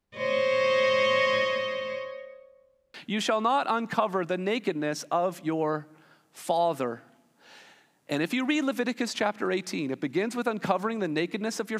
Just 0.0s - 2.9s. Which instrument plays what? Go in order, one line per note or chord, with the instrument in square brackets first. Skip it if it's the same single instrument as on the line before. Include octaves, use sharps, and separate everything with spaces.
[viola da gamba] C5 C#5 D#5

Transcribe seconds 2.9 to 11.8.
You shall not uncover the nakedness of your father. And if you read Leviticus chapter 18, it begins with uncovering the nakedness of your